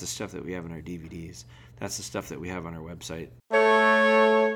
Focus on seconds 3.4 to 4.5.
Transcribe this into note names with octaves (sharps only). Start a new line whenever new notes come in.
A3 C#5